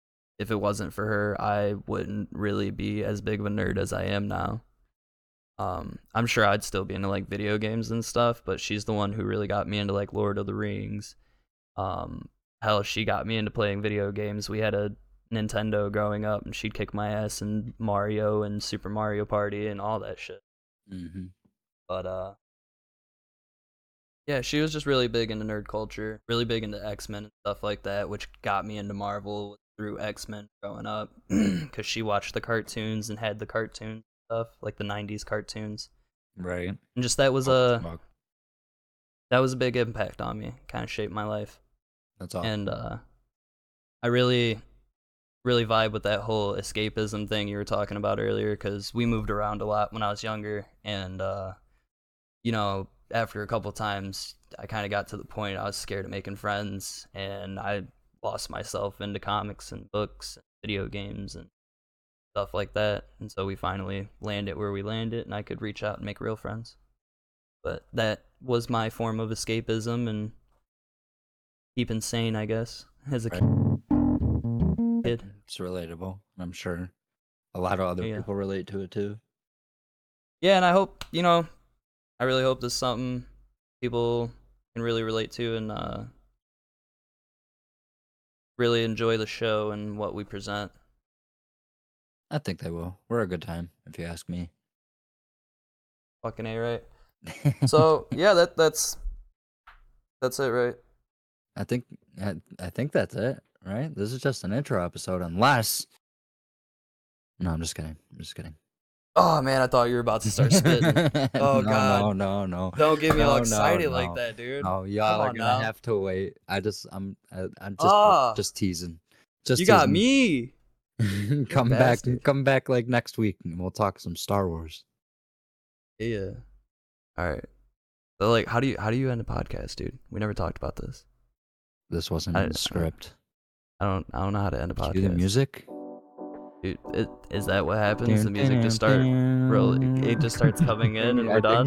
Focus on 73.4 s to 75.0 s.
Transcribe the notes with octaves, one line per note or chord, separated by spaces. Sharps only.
G2 A#2 C#3 A3
D#1 A#2 B3 D4
D#2 A2 C3 D#3
A#2
D#2 F#3
A#3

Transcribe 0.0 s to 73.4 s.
If it wasn't for her, I wouldn't really be as big of a nerd as I am now. Um I'm sure I'd still be into like video games and stuff, but she's the one who really got me into like Lord of the Rings. Um hell, she got me into playing video games. We had a Nintendo growing up and she'd kick my ass in Mario and Super Mario Party and all that shit. Mm-hmm. But uh yeah, she was just really big into nerd culture, really big into X-Men and stuff like that, which got me into Marvel through X-Men growing up cuz she watched the cartoons and had the cartoon stuff, like the 90s cartoons. Right. And just that was Oh, a smoke. that was a big impact on me. Kind of shaped my life. That's all. And uh I really really vibe with that whole escapism thing you were talking about earlier cuz we moved around a lot when I was younger and uh you know, after a couple times I kind of got to the point I was scared of making friends and I lost myself into comics and books and video games and stuff like that. And so we finally landed where we landed and I could reach out and make real friends. But that was my form of escapism and keeping sane, I guess, as a Right.